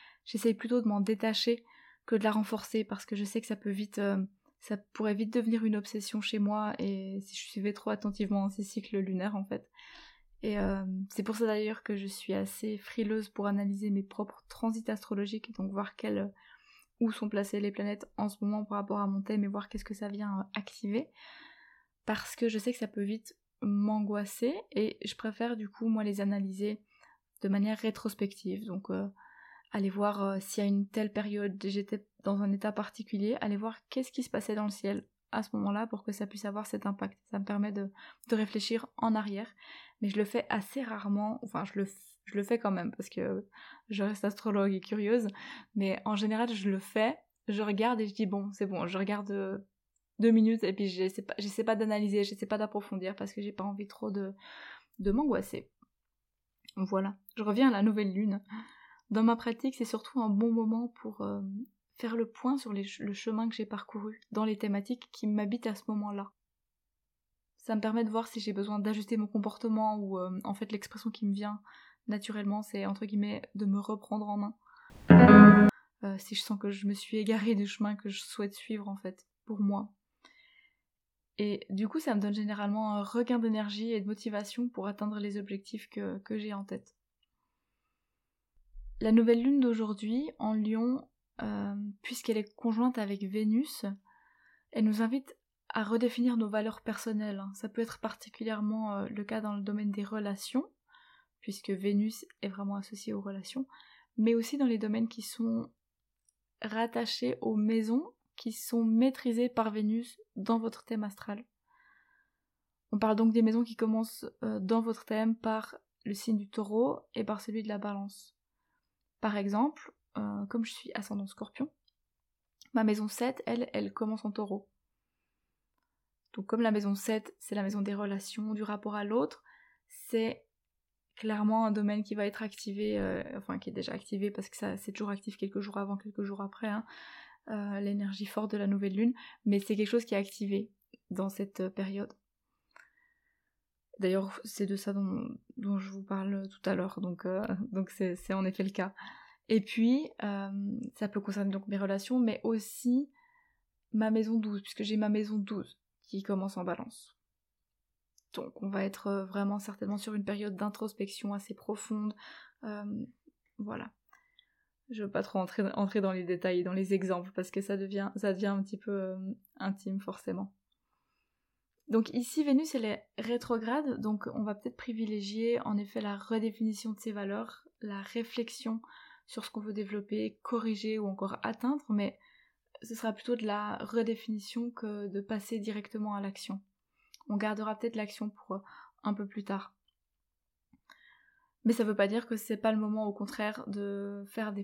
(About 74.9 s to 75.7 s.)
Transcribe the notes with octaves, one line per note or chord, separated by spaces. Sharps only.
F2
B3
G#3